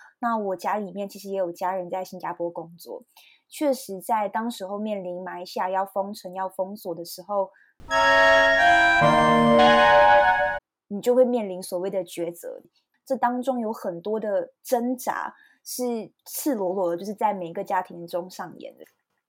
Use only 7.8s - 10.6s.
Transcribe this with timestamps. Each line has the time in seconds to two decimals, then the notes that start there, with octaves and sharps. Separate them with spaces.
7.91 C#4 E5 A#5 E6 G#6
8.58 E4 F5 G5
9.01 D#3 A#3 D5 C6
9.58 F#5 G#5 A#5